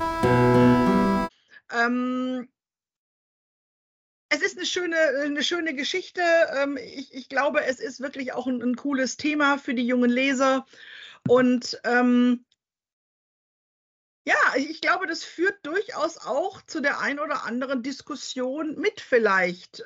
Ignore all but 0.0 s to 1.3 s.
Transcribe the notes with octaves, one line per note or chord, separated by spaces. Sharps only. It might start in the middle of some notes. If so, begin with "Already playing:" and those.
Already playing: E4
B2
B3
G3